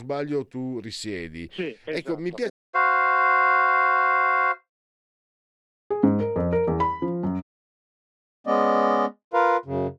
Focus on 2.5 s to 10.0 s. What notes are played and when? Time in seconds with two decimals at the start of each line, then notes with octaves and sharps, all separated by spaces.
2.74 F#4 C5 F5
5.90 G#4
6.03 G#2
6.20 A#4
6.36 F2
6.53 A#4
6.68 E2
6.80 B5
7.02 F3
7.23 F#2
8.47 G#3 B3 C#4 D5 D#5
9.34 F4 A#4 B4 F5
9.66 F#2 C#3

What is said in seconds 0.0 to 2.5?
sbaglio tu risiedi. Sì, ecco, esatto, ecco, mi piace